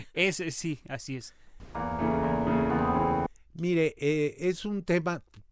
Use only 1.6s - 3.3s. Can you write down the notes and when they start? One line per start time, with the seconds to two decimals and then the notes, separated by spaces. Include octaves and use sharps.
1.74 E2 A#3
1.99 C#3 E3 A3
2.23 E2
2.47 C#3 E3 A3
2.70 E2 B3
2.79 C4
2.88 B3
2.94 C#3 E3 A3